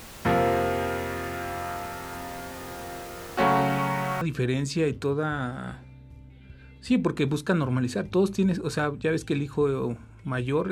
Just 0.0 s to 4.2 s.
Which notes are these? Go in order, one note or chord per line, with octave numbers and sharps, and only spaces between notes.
F2 C3 F3 A#3
C#3 F#3 A3 C#4 F#4